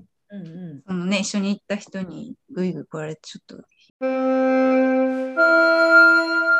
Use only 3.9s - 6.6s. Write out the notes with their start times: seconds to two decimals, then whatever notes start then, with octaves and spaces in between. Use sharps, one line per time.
4.02 C4
5.37 E4 F6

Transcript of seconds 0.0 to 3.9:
うんうんそのね、一緒に行った人にぐいぐい来られて、ちょっと